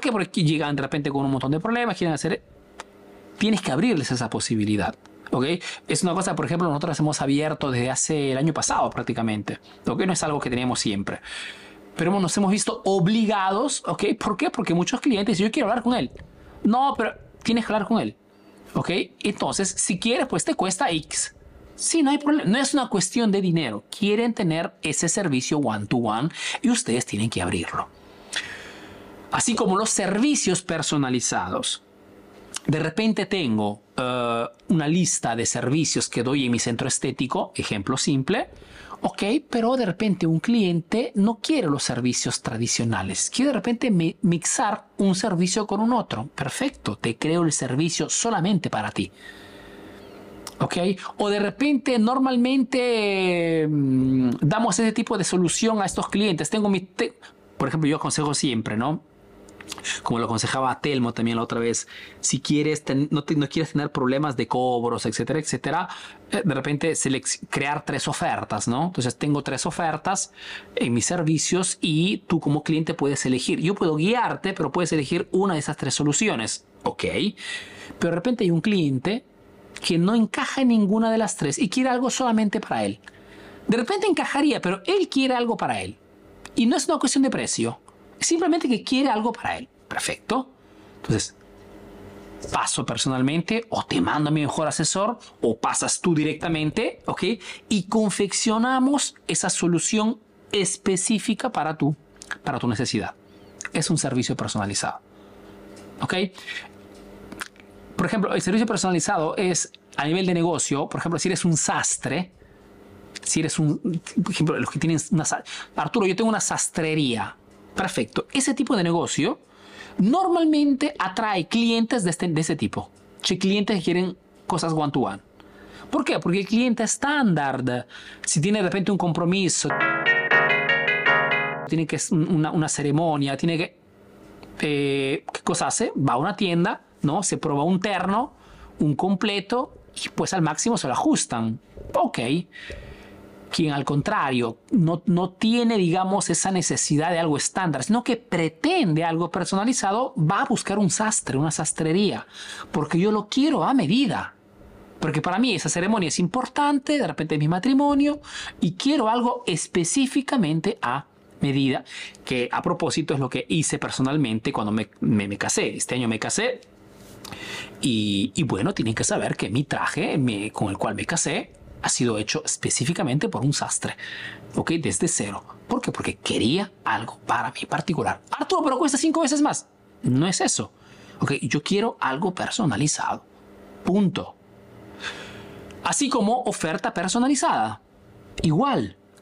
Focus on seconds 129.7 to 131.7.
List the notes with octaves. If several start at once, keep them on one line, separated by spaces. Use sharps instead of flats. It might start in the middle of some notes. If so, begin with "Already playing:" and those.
Already playing: D#2 C#3 G#3
C#4 E4
F#4 A#4
D#2 C#3 G#3 F#4 A#4
G#4 B4
A#4 C#5
G#4 B4
D#2 C#3 G#3 A#4 C#5
G#4 B4